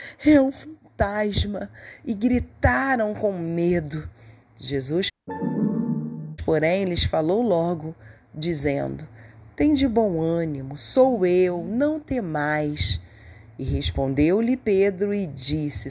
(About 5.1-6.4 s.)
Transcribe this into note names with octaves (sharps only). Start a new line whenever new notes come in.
F2 C#4 A#4 A5 A6
D#3 F#3 A#3 B3 C#4 D4
E3 F3 G#3 A3 D4
D#2 A#3
D#3